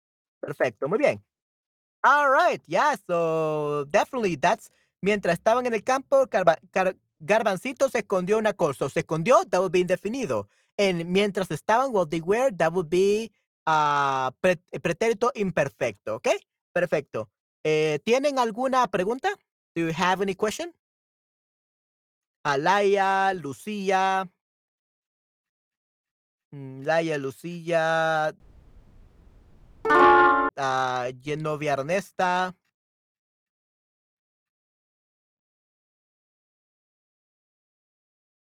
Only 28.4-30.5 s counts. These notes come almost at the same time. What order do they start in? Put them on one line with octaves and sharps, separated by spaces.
A4 D4 F4 C#4